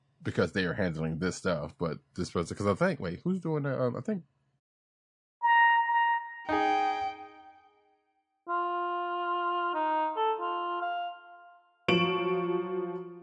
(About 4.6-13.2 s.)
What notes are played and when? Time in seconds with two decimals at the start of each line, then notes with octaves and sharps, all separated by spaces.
5.43 A#5
5.87 A#5
6.49 D#4 G#4 G5
8.48 F4
9.74 D#4
10.16 A4
10.40 F4
10.82 F5
11.88 F3 F#3 C#6 D7 E7 F#7